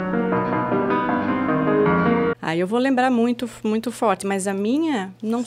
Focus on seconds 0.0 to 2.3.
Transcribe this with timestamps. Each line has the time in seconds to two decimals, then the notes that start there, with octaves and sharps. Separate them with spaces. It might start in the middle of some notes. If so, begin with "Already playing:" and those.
Already playing: F#3 D4
0.13 A#3
0.32 B2
0.52 B2
0.72 G3
0.90 B3
1.09 G2
1.28 C4
1.48 D#3
1.67 G#3
1.86 F2
2.06 A#3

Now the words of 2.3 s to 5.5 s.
Aí eu vou lembrar muito, muito forte. Mas a minha, não Sim.